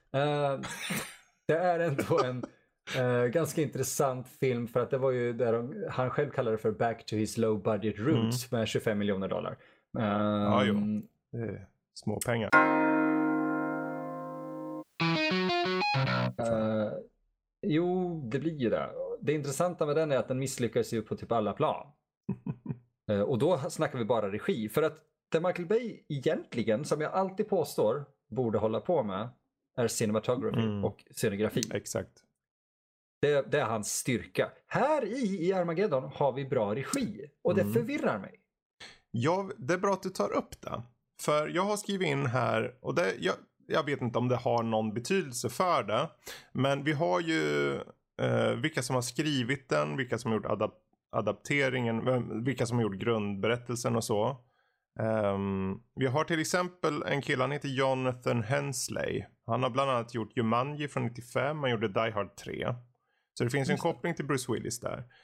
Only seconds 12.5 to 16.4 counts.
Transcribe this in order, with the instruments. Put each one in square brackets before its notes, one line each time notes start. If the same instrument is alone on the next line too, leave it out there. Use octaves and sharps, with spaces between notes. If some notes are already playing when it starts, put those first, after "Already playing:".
[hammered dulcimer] D#3 C4 F4
[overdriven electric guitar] E3
D#4
F#3
F4
F#3
G#5
C3
B1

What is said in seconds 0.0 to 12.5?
Det är, uh, det är ändå en uh, ganska intressant film för att det var ju där de, han själv kallade det för Back to his low budget roots mm. med 25 miljoner dollar. Uh, ja, jo. Små pengar.